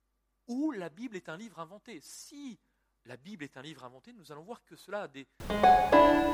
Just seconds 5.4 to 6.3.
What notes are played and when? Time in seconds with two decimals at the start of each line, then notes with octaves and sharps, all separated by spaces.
5.50 G#3
5.63 F#5 G#5
5.92 D4 E4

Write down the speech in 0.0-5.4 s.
ou la Bible est un livre inventé? Si la Bible est un livre inventé, nous allons voir que cela a,